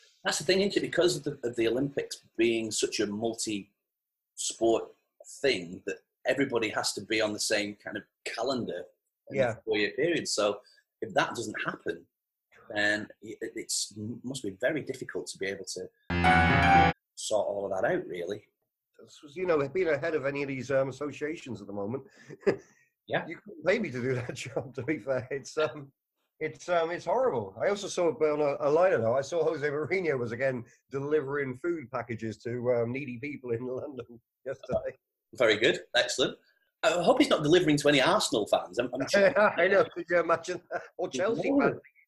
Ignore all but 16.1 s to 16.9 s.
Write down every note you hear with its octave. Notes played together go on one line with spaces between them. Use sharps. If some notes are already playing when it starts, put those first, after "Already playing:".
Already playing: F2
E2 F#5
C#3
G5
E3